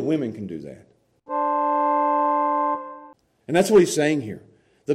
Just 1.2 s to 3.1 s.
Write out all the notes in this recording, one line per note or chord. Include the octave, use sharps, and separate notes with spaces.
D4 C5